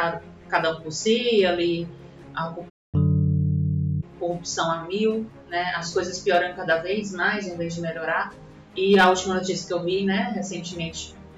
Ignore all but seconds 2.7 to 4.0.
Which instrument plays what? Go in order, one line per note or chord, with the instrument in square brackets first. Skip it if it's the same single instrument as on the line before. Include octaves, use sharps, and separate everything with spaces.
[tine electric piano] F#2 D3 F#3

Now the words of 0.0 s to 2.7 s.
cada um por si, ali, a